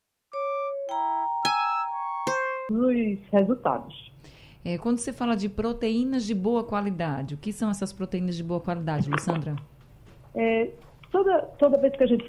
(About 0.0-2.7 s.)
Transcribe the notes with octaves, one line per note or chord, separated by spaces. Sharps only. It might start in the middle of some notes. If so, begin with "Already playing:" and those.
C#5 D6
E4 G5 A#5
G#5 E6
C#6
C5